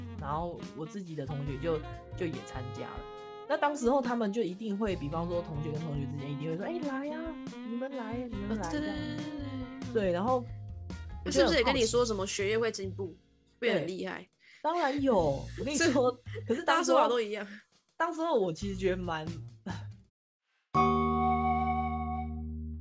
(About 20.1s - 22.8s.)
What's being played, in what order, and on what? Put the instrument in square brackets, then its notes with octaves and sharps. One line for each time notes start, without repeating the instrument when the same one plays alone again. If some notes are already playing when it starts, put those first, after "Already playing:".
[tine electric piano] D#2 [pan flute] F#5 [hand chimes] C#6 D#6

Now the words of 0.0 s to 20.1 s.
然后我自己的同学就就也参加了。那当时候他们就一定会，比方说同学跟同学之间一定会说：“哎，来呀，你们来，你们来。”对，然后是不是也跟你说什么学业会进步，会很厉害？当然有，我跟你说，可是大家说法都一样。当时候我其实觉得蛮